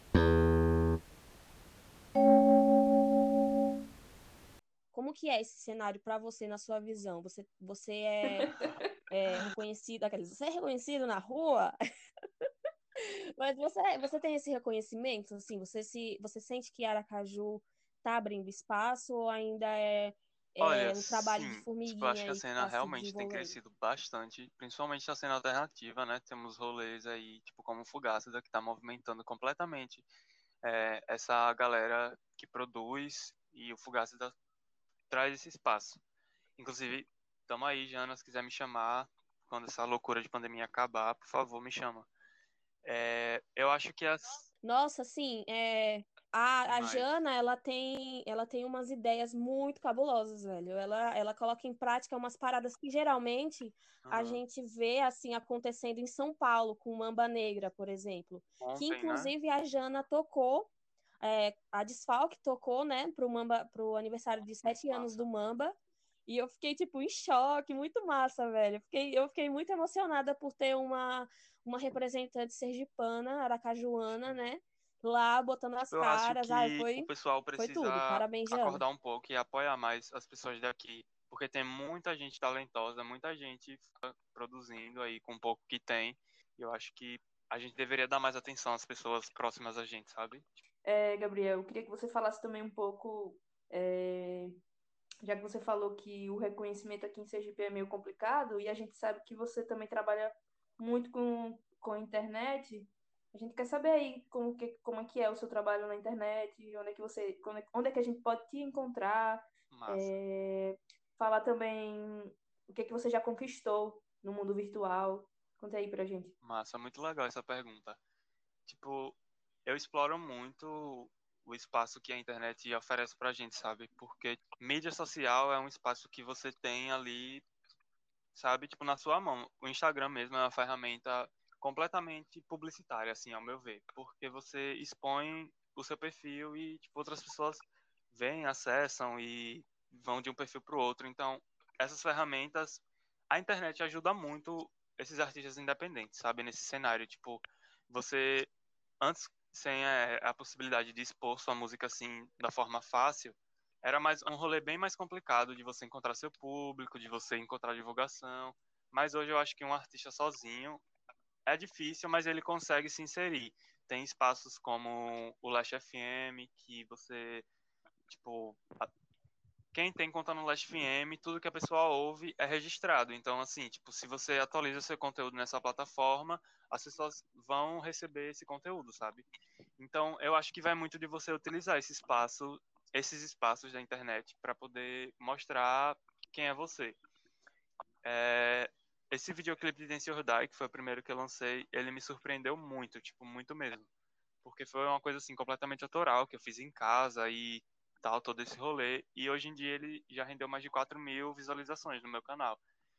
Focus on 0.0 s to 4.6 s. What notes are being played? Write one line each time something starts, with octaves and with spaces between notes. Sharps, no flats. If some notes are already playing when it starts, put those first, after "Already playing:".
E2
A3 C#4 C#5 G5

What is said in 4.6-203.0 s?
como que é esse cenário para você na sua visão? Você, você é, é reconhecido, aqueles, você é reconhecido na rua? Mas você, você tem esse reconhecimento, assim, você se, você sente que Aracaju tá abrindo espaço ou ainda é é, Olha, um trabalho de sim, formiguinha tipo, acho que a cena tá realmente tem crescido bastante, principalmente a cena alternativa, né? Temos rolês aí, tipo, como o Fugaça, que tá movimentando completamente é, essa galera que produz e o Fugaça traz esse espaço. Inclusive, tamo aí, Jana, se quiser me chamar, quando essa loucura de pandemia acabar, por favor, me chama. É, eu acho que as. Nossa, assim, é, a, a Jana, ela tem, ela tem umas ideias muito cabulosas, velho. Ela, ela coloca em prática umas paradas que geralmente a aham, gente vê, assim, acontecendo em São Paulo, com Mamba Negra, por exemplo. Que, ontem, né? inclusive, a Jana tocou, é, a Desfalque tocou, né, pro Mamba, pro aniversário de sete anos do Mamba. E eu fiquei, tipo, em choque, muito massa, velho. Eu fiquei, eu fiquei muito emocionada por ter uma, uma representante sergipana, aracajuana, né? Lá botando as Eu acho caras. Ai, que o foi, pessoal foi tudo. precisa Parabéns, acordar um pouco e apoiar mais as pessoas daqui, porque tem muita gente talentosa, muita gente produzindo aí com o pouco que tem. E eu acho que a gente deveria dar mais atenção às pessoas próximas a gente, sabe? É, Gabriel, eu queria que você falasse também um pouco, é, já que você falou que o reconhecimento aqui em Sergipe é meio complicado, e a gente sabe que você também trabalha muito com, com a internet, a gente quer saber aí como, que, como é que é o seu trabalho na internet, onde é que você, onde é que a gente pode te encontrar, é, falar também o que é que você já conquistou no mundo virtual. Conta aí pra gente. Massa, muito legal essa pergunta. Tipo, eu exploro muito o espaço que a internet oferece pra gente, sabe? Porque mídia social é um espaço que você tem ali, sabe, tipo, na sua mão. O Instagram mesmo é uma ferramenta completamente publicitária, assim, ao meu ver, porque você expõe o seu perfil e tipo, outras pessoas vêm, acessam e vão de um perfil para o outro. Então, essas ferramentas, a internet ajuda muito esses artistas independentes, sabe, nesse cenário. Tipo, você, antes, sem a, a possibilidade de expor sua música assim, da forma fácil, era mais um rolê bem mais complicado de você encontrar seu público, de você encontrar divulgação. Mas hoje eu acho que um artista sozinho, é difícil, mas ele consegue se inserir. Tem espaços como o Last FM, que você, tipo, quem tem conta no Last FM, tudo que a pessoa ouve é registrado. Então, assim, tipo, se você atualiza seu conteúdo nessa plataforma, as pessoas vão receber esse conteúdo, sabe? Então, eu acho que vai muito de você utilizar esse espaço, esses espaços da internet para poder mostrar quem é você. É, esse videoclipe de Dance or Die, que foi o primeiro que eu lancei, ele me surpreendeu muito, tipo, muito mesmo. Porque foi uma coisa, assim, completamente autoral, que eu fiz em casa e tal, todo esse rolê. E hoje em dia ele já rendeu mais de 4 mil visualizações no meu canal.